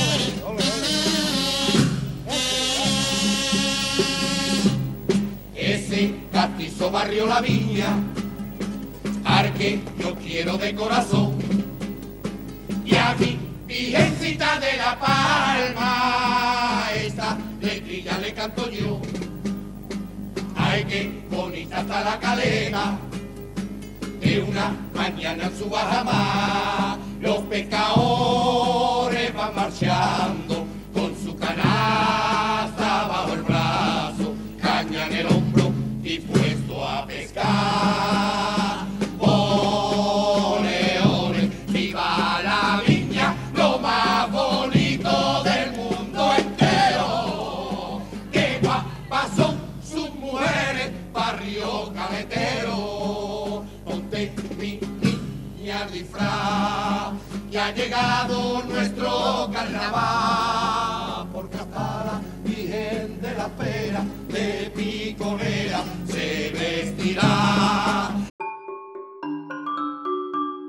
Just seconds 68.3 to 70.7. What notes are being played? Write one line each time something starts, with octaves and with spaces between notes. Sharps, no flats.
G4 A5
G4
G4
D4 B5
C5 C6
D6
D4 E6
F#4 D6
D4 D6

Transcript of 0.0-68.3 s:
Barrio La Viña, arque yo quiero de corazón. Y aquí, Virgencita de la Palma, esta letrilla le canto yo. Ay, qué bonita está la caleta, de una mañana en su bajamar, los pescadores van marchando con su canasta bajo el brazo, caña en el hombro dispuesto a pescar. Ole, ole, viva la viña, lo más bonito del mundo entero. Que guapas son sus mujeres, barrio caletero. Ponte mi niña disfraz, que ha llegado nuestro carnaval. Vestirá